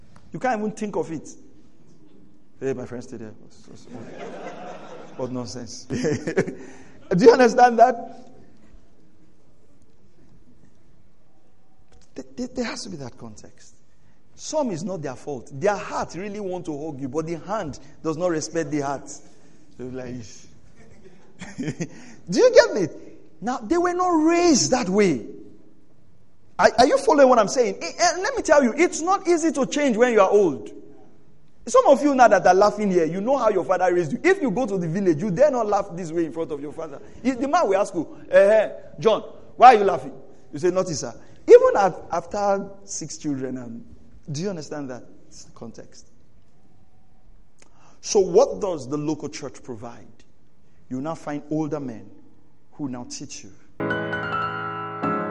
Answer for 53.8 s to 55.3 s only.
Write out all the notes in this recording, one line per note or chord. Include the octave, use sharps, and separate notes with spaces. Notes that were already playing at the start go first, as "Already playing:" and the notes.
Already playing: A2 E3 G#3 C#4
F#6
F#6
F6
E6
F6
G#2 F3 G#3 C#4 E6